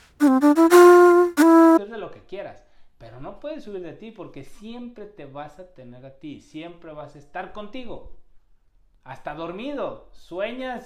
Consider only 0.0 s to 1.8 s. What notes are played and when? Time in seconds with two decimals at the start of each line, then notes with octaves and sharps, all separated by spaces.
0.20 D4
0.27 C4
0.41 D4
0.56 E4
0.70 F4
1.37 D4
1.42 E4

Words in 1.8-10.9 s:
huir de lo que quieras, pero no puedes huir de ti porque siempre te vas a tener a ti, siempre vas a estar contigo. Hasta dormido, sueñas